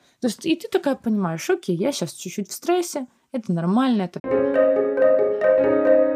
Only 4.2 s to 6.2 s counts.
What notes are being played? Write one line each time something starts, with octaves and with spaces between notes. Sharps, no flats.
C4
C#4 G#4
C5 D#5
G#4
C5 D#5
G#4
C5 D#5
C#4
D#4 G#4
C5 D#5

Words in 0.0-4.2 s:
То есть и ты такая понимаешь, окей, я сейчас чуть-чуть в стрессе, это нормально, это